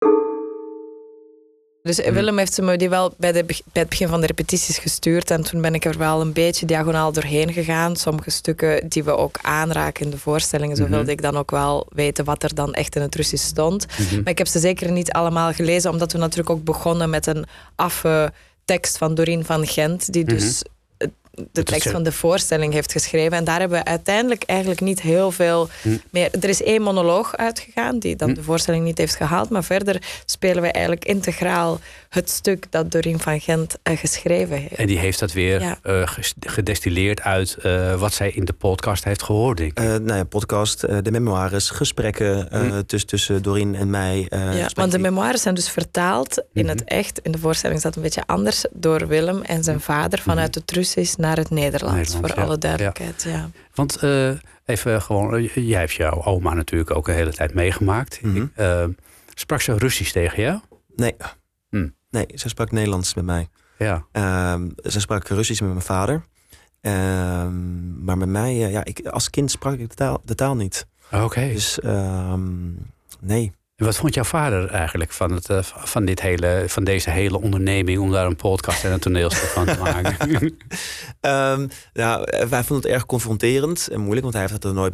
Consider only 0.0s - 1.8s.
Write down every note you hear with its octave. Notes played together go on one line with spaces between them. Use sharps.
D#4 G#4 A4